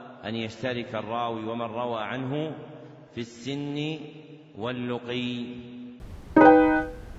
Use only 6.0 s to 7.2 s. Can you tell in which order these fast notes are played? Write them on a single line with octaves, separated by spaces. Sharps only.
D#4 B4 G5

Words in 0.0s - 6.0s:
أن يشترك الراوي ومن روى عنه في السن واللقي.